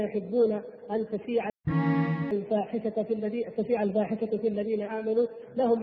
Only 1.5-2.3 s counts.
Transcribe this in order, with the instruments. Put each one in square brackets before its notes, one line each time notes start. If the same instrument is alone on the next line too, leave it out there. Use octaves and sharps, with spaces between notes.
[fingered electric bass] D#3 E3 [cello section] A#3 C#4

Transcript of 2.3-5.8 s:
الفاحشة في الذين تشيع الفاحشة في الذين آمنوا لهم